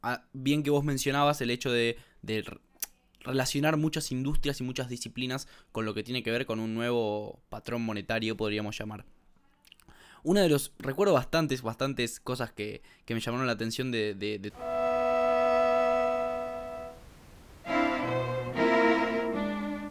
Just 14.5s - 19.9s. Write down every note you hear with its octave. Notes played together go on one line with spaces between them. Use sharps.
B3 E5
C4 D4 E4 F5
B2 C5
A#3 C4 E4 F4 A#4
G#3 D4